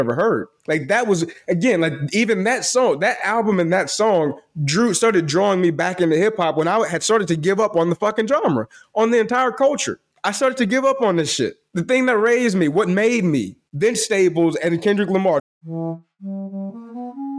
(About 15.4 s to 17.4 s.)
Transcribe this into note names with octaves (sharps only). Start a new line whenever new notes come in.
E3
G3
G3
A#3
B3
C#4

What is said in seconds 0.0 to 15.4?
ever heard. Like that was again, like even that song, that album and that song drew started drawing me back into hip hop when I had started to give up on the fucking genre, on the entire culture. I started to give up on this shit. The thing that raised me, what made me, Vince Staples and Kendrick Lamar.